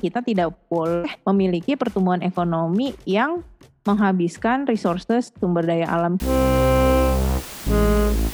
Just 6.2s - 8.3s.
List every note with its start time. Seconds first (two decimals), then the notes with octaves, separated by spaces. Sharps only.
6.21 C2 C4
7.66 A1 G#3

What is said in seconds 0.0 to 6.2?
kita tidak boleh memiliki pertumbuhan ekonomi yang menghabiskan resources sumber daya alam